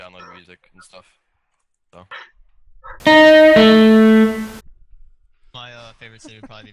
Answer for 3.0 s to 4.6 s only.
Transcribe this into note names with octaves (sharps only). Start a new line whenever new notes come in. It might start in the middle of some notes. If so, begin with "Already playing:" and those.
D#4
A3